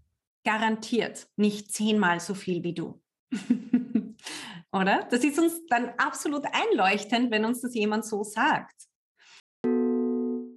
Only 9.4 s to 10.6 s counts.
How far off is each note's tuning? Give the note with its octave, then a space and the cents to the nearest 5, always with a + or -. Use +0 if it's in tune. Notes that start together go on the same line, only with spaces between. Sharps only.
B3 -5 F#4 +0 A4 +0